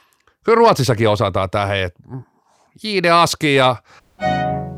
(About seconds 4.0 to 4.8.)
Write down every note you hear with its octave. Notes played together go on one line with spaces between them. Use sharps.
E2 C#3 F#3 D#5 F#5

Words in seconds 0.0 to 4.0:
kyllä Ruotsissakin osataan tähän, että Jiide Aski ja